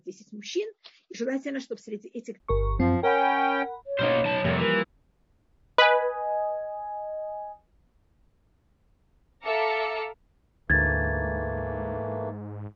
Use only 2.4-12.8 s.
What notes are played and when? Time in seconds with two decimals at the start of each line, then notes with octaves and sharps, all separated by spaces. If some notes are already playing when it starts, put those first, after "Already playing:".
2.48 G1 A#4 C#6
2.79 F#2 F3 C4
3.03 C#4 A#4 F#5 G5 B5
3.86 C#5
3.99 B2 A#3 C#4 D#4 C5
4.25 F#3 A5
4.44 F2 C3 F3 G3 A#3
4.59 E3 A#4
5.78 B4 D#5 G#5
9.43 A4 E5 F5 A#5 D6 C#7
10.70 D2 G#2 E3 A3 A#3 G#6 A6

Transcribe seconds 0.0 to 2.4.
10 мужчин, и желательно, чтобы среди этих